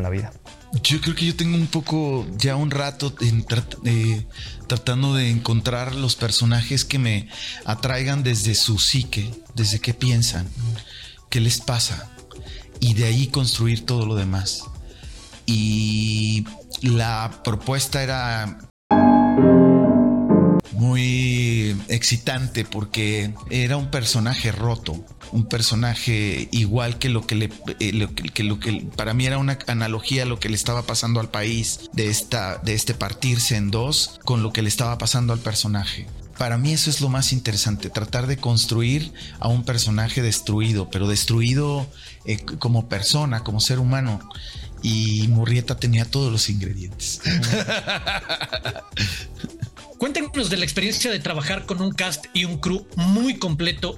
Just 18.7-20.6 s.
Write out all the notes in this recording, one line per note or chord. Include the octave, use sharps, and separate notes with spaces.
G1 G#5
F2 C3
G1
G2 D3 F3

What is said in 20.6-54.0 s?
muy excitante porque era un personaje roto, un personaje igual que lo que le eh, que lo que para mí era una analogía a lo que le estaba pasando al país de esta de este partirse en dos con lo que le estaba pasando al personaje. Para mí eso es lo más interesante, tratar de construir a un personaje destruido, pero destruido eh, como persona, como ser humano. Y Murrieta tenía todos los ingredientes. Cuéntenos de la experiencia de trabajar con un cast y un crew muy completo